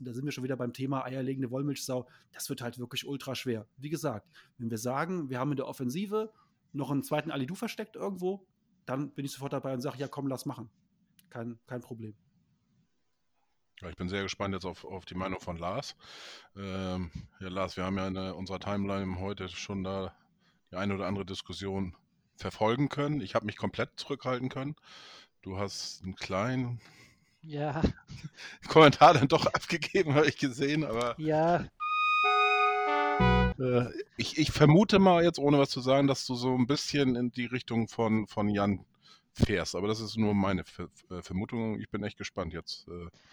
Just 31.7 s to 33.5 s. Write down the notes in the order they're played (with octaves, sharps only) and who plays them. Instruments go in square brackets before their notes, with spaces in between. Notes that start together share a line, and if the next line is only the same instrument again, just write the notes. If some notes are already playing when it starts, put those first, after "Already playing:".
[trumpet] D#6
[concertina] G#4 F#5
[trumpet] D4
[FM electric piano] B1 F#3 [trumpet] B4